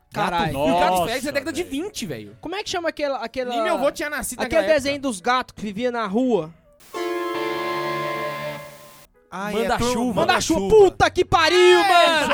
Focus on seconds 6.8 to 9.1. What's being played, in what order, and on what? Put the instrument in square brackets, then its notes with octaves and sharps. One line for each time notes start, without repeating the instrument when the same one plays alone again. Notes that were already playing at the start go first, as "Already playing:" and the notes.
[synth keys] E4 F4 A4 [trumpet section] C#5 C6
[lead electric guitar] D2 D4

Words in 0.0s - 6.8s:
Caralho. E o Gato Nossa, Félix é década de velho. 20, velho. Como é que chama aquela. aquela... Nem meu avô tinha nascido Aquele desenho dos gatos que vivia na rua.